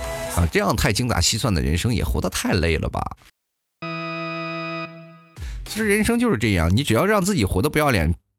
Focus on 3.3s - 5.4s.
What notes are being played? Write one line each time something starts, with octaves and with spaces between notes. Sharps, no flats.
E3 D#6